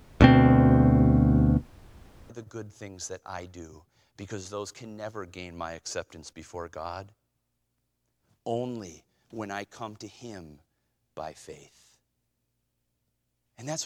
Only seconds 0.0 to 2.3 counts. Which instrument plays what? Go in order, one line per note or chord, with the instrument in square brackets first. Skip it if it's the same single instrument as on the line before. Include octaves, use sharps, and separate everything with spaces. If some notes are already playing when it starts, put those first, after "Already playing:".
[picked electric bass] D2 B2 C4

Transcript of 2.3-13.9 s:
the good things that I do, because those can never gain my acceptance before God. Only when I come to him by faith. And that's